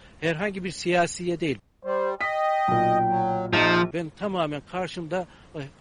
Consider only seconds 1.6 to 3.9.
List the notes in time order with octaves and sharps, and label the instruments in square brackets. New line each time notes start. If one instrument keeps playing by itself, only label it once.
[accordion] G3 [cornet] C5
[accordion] D#5 [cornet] G5 [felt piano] B6
[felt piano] B1 A#2
[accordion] F#3
[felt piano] A#1 [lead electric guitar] F3 [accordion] D#4